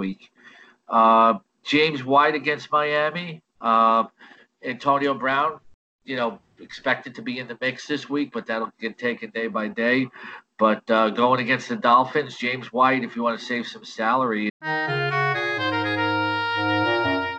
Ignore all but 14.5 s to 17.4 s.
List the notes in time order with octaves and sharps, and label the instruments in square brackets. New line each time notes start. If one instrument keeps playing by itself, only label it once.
[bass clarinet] D#3 [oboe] D#4
[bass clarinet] C#3 [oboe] F4
[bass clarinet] C#3 [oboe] F#4
[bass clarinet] A#2 [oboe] G#4
[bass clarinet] G#2 [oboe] C5
[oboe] A#4
G#4
A#4
[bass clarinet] G#2
A#2
F#2